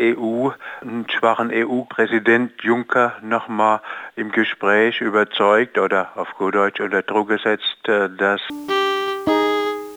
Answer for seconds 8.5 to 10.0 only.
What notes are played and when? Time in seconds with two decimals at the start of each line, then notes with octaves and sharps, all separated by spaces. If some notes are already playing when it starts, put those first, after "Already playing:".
Already playing: D4
8.69 G4
9.27 D#4 G#4